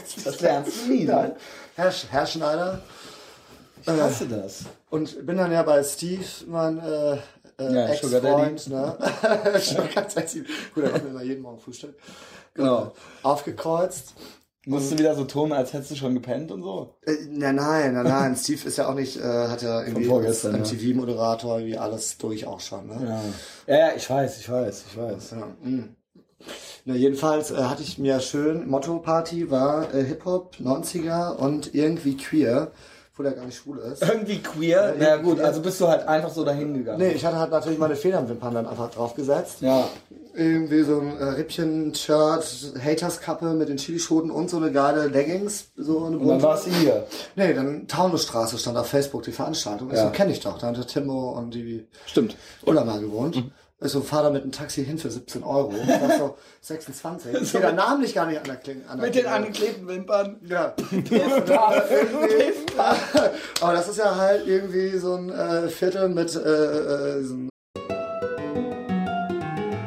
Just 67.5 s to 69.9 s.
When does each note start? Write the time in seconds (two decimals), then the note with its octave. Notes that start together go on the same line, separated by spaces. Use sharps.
67.76 C#5
67.90 E5
68.22 B4
68.38 D3
68.55 B3
68.71 D#5
68.89 F#3
69.06 F5
69.29 F4
69.41 D#3
69.57 G#3
69.72 A2